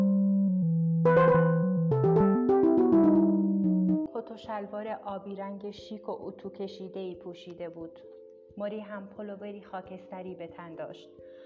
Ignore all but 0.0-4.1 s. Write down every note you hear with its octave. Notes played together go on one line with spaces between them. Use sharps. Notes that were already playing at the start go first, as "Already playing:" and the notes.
Already playing: G3 C5
F#3
E3
B4
C5
B4
E3
F#3
E3
C3 A4
E3 G4
G3 A4
B3
C4 G4
E4
B3 F#4
G3 E4
D#4
E4
F#3 D#4
D#4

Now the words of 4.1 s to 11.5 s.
کت و شلوار آبی رنگ شیک و اتو کشیده ای پوشیده بود. ماری هم پلوبری خاکستری به تن داشت.